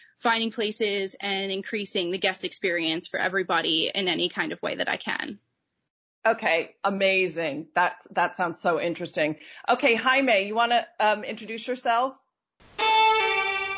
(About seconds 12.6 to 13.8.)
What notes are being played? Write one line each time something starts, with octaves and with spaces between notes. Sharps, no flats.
A4
G4